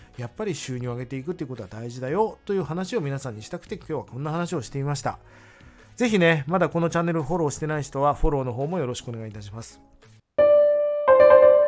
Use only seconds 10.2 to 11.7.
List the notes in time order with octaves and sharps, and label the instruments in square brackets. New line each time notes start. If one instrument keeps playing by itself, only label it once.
[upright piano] D5
C5
D5
C5
D5